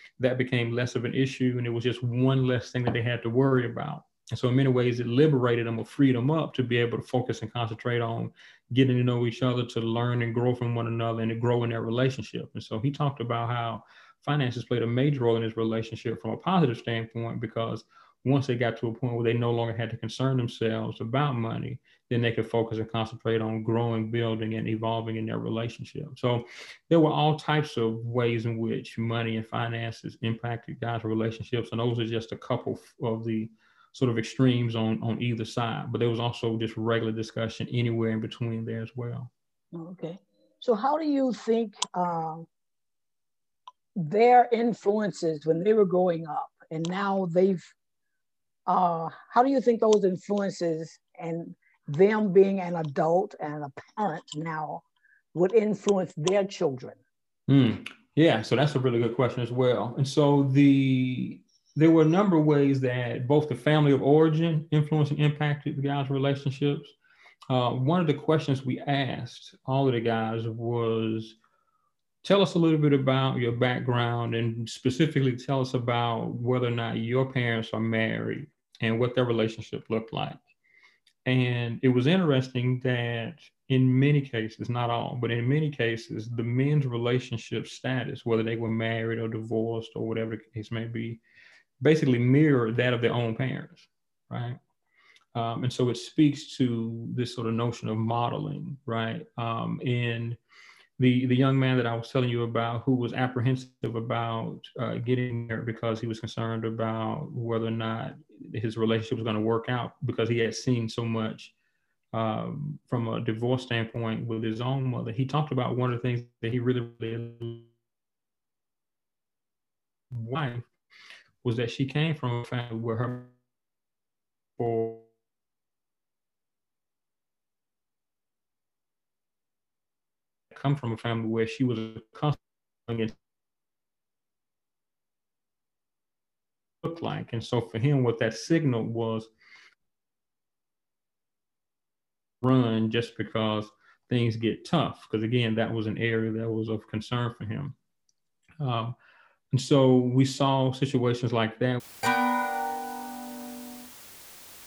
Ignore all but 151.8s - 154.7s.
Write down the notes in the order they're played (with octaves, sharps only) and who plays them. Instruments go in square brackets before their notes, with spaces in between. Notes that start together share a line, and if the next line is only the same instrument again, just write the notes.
[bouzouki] B3 D4 A#4 G5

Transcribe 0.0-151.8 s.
that became less of an issue, and it was just one less thing that they had to worry about. And so in many ways, it liberated them or freed them up to be able to focus and concentrate on getting to know each other, to learn and grow from one another and to grow in their relationship. And so he talked about how finances played a major role in his relationship from a positive standpoint because once they got to a point where they no longer had to concern themselves about money, then they could focus and concentrate on growing, building, and evolving in their relationship. So there were all types of ways in which money and finances impacted guys' relationships. And those are just a couple of the sort of extremes on on either side, but there was also just regular discussion anywhere in between there as well. Okay, so how do you think um, their influences when they were growing up, and now they've uh, how do you think those influences and them being an adult and a parent now would influence their children? Mm, yeah, so that's a really good question as well. And so the there were a number of ways that both the family of origin influenced and impacted the guys' relationships. Uh, one of the questions we asked all of the guys was tell us a little bit about your background and specifically tell us about whether or not your parents are married and what their relationship looked like. And it was interesting that in many cases, not all, but in many cases, the men's relationship status, whether they were married or divorced or whatever the case may be, basically mirror that of their own parents, right? Um, and so it speaks to this sort of notion of modeling, right? Um, and the the young man that I was telling you about, who was apprehensive about uh, getting there because he was concerned about whether or not his relationship was going to work out because he had seen so much um, from a divorce standpoint with his own mother. He talked about one of the things that he really, really wife was that she came from a family where her for come from a family where she was accustomed look like. And so for him, what that signal was run just because things get tough. Because again, that was an area that was of concern for him. Um, and so we saw situations like that.